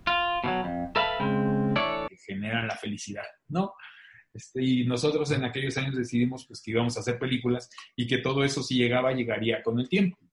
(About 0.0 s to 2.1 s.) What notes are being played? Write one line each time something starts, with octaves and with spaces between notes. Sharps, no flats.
F4
B2 E3 F#3
F2
A4 B4 E5 F5 A5 B5
C#3 G#3 C4
E3 A3 D4 A4 C#5 D5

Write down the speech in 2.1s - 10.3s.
generan la felicidad, ¿no? Este, y nosotros en aquellos años decidimos pues, que íbamos a hacer películas y que todo eso si llegaba, llegaría con el tiempo,